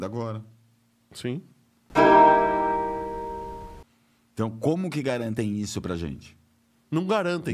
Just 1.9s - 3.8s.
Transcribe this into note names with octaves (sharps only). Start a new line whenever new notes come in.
G3 A#3 D#4 E4 G4 A#4